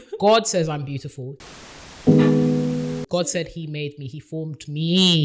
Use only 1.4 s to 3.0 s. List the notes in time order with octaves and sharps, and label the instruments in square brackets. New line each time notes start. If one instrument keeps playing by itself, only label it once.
[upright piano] D#3 G#3 B3